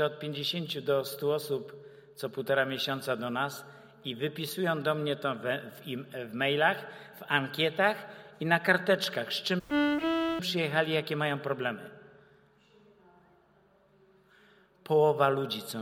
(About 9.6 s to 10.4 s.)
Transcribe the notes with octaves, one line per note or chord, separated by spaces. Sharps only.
D4
E4